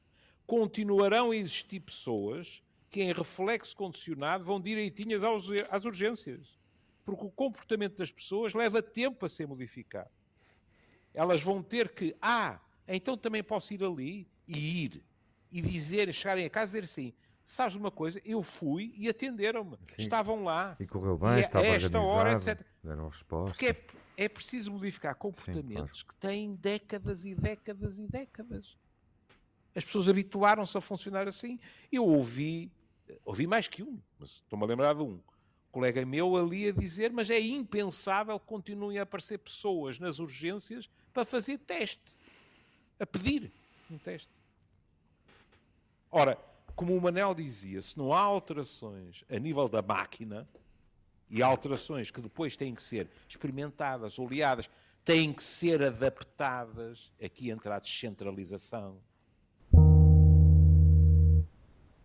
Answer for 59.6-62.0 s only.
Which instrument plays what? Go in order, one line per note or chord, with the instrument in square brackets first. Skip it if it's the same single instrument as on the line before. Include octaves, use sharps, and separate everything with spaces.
[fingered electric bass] E2 D#3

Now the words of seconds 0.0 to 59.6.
continuarão a existir pessoas que, em reflexo condicionado, vão direitinhas às urgências. Porque o comportamento das pessoas leva tempo a ser modificado. Elas vão ter que, ah, então também posso ir ali e ir. E dizer, chegarem a casa e dizer assim, sabes uma coisa? Eu fui e atenderam-me. Estavam lá. E correu bem, e estava a esta hora, etc. Deram resposta. Porque é, é preciso modificar comportamentos Sim, claro. que têm décadas e décadas e décadas. As pessoas habituaram-se a funcionar assim. Eu ouvi, ouvi mais que um, mas estou-me a lembrar de um colega meu ali a dizer, mas é impensável que continuem a aparecer pessoas nas urgências para fazer teste. A pedir um teste. Ora, como o Manel dizia, se não há alterações a nível da máquina, e alterações que depois têm que ser experimentadas, oleadas, têm que ser adaptadas, aqui entra a descentralização.